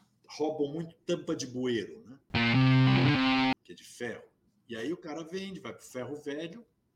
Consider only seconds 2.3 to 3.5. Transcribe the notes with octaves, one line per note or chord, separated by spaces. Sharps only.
A#2
C3
G3
F3
D3
C3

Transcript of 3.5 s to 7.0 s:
que é de ferro. E aí o cara vende, vai para o ferro velho